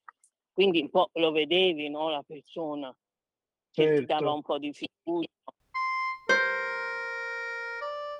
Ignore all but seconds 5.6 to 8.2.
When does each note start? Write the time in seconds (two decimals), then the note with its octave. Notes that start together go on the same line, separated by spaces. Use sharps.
5.75 C6
6.29 A#4 C5
7.81 D5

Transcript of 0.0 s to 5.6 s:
quindi un po' lo vedevi, no, la persona che ti Certo. dava un po' di fiducia